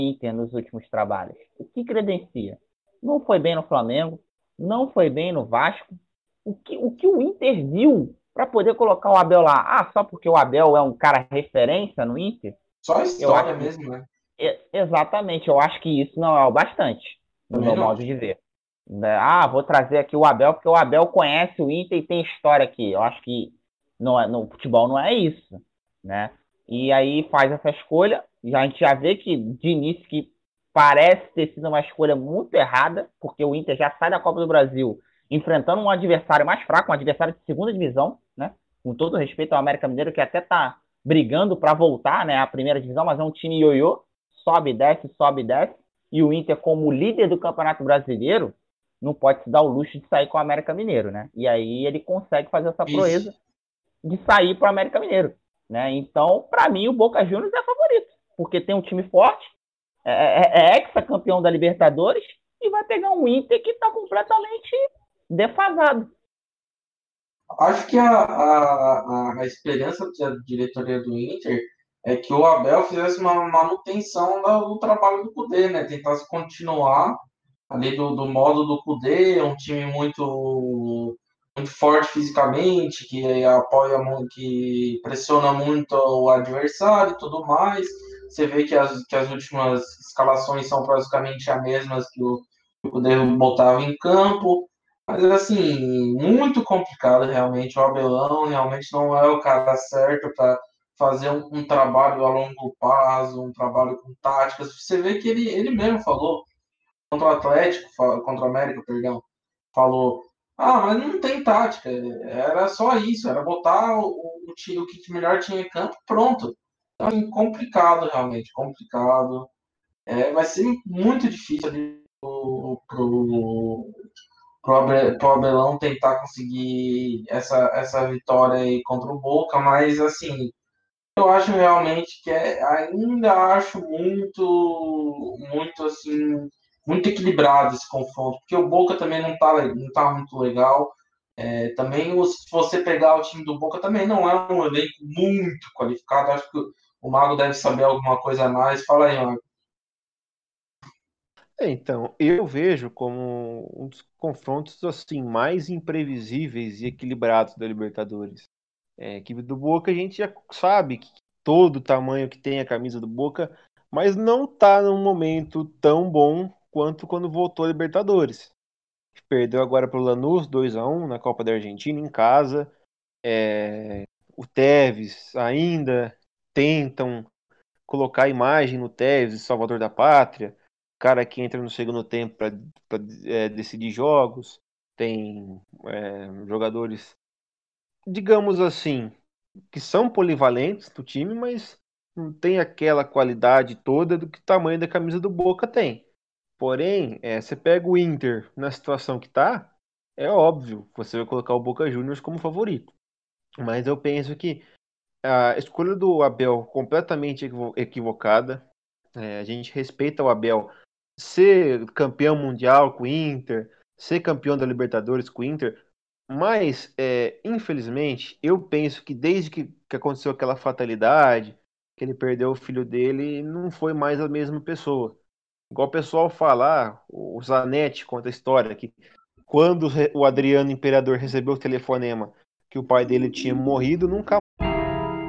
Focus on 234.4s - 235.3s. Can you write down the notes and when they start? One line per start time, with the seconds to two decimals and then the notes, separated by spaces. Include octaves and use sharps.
234.61 C#3 F3 E4 G4 G#4 F5 A#5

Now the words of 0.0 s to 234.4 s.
Inter nos últimos trabalhos? O que credencia? Não foi bem no Flamengo, não foi bem no Vasco. O que o, que o Inter viu para poder colocar o Abel lá? Ah, só porque o Abel é um cara referência no Inter? Só a história mesmo, né? exatamente, eu acho que isso não é o bastante, no meu modo de ver. Né? Ah, vou trazer aqui o Abel, porque o Abel conhece o Inter e tem história aqui. Eu acho que não é, no futebol não é isso, né? E aí faz essa escolha, já, a gente já vê que de início que parece ter sido uma escolha muito errada, porque o Inter já sai da Copa do Brasil enfrentando um adversário mais fraco, um adversário de segunda divisão, né? Com todo respeito ao América Mineiro, que até tá brigando para voltar, né, à primeira divisão, mas é um time ioiô, sobe, desce, sobe, desce, e o Inter, como líder do Campeonato Brasileiro, não pode se dar o luxo de sair com o América Mineiro, né? E aí ele consegue fazer essa proeza Isso. de sair para o América Mineiro, né? Então, para mim, o Boca Juniors é favorito, porque tem um time forte, é, é, é ex-campeão da Libertadores e vai pegar um Inter que está completamente defasado. Acho que a, a, a esperança da diretoria do Inter é que o Abel fizesse uma manutenção do trabalho do Cudê, né? Tentasse continuar ali do, do modo do Cudê, um time muito muito forte fisicamente, que apoia muito, que pressiona muito o adversário e tudo mais. Você vê que as, que as últimas escalações são praticamente as mesmas que o, que o Cudê botava em campo. Mas assim, muito complicado realmente. O Abelão realmente não é o cara certo para fazer um, um, trabalho a longo prazo, um trabalho com táticas. Você vê que ele, ele mesmo falou contra o Atlético, contra o América, perdão, falou: ah, mas não tem tática, era só isso, era botar o, o, o que melhor tinha em campo, pronto. Então, assim, complicado, realmente, complicado. É, vai ser muito difícil ali pro, pro, pro Abelão tentar conseguir essa, essa vitória aí contra o Boca, mas assim, eu acho realmente que é, ainda acho muito, muito assim, muito equilibrado esse confronto, porque o Boca também não tá, não tá muito legal. É, também, se você pegar o time do Boca, também não é um elenco muito qualificado. Acho que o Mago deve saber alguma coisa a mais. Fala aí, Mago. É, então, eu vejo como um dos confrontos assim mais imprevisíveis e equilibrados da Libertadores. É, equipe do Boca a gente já sabe que todo o tamanho que tem a camisa do Boca, mas não tá num momento tão bom quanto quando voltou a Libertadores. Perdeu agora para o Lanús 2 a 1 na Copa da Argentina em casa. É, o Tevez ainda tentam colocar a imagem no Tevez, Salvador da Pátria, cara que entra no segundo tempo para é, decidir jogos, tem é, jogadores, digamos assim, que são polivalentes do time, mas não tem aquela qualidade toda do que o tamanho da camisa do Boca tem. Porém, é, você pega o Inter na situação que está, é óbvio que você vai colocar o Boca Juniors como favorito. Mas eu penso que a escolha do Abel completamente equivocada. É, a gente respeita o Abel ser campeão mundial com o Inter, ser campeão da Libertadores com o Inter, mas é, infelizmente eu penso que desde que, que aconteceu aquela fatalidade, que ele perdeu o filho dele, não foi mais a mesma pessoa. Igual o pessoal falar, o Zanetti conta a história que quando o Adriano Imperador recebeu o telefonema que o pai dele tinha morrido, nunca